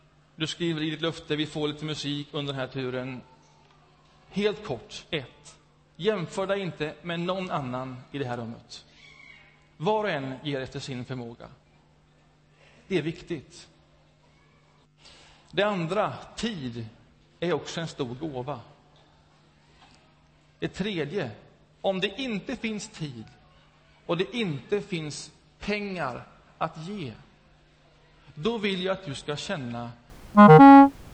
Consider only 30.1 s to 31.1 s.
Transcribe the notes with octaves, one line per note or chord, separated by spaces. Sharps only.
G#3
D#3
C#4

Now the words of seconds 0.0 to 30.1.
du skriver i ditt löfte, vi får lite musik under den här turen. Helt kort, ett. Jämför dig inte med någon annan i det här rummet. Var och en ger efter sin förmåga. Det är viktigt. Det andra, tid, är också en stor gåva. Det tredje, om det inte finns tid och det inte finns pengar att ge, då vill jag att du ska känna